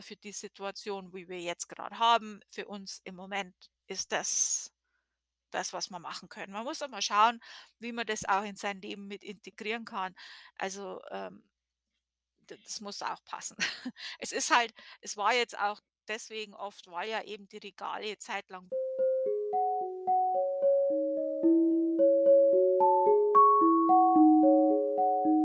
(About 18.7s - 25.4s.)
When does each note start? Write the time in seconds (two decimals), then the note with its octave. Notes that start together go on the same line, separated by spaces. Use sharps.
18.72 C5
18.99 C5
19.26 G#4
19.53 F#5
19.81 F#4
20.07 F#5
20.34 C#5
20.62 C#5
20.90 D#4
21.17 D#5
21.43 E4
21.71 E4
21.99 C#5
22.26 C#5
22.53 F#4
22.80 A5
23.06 G#4
23.35 C#6
23.61 E4
23.89 F#5
24.16 D#4
24.43 C#5
24.70 G#4
24.98 F#5
25.25 D#4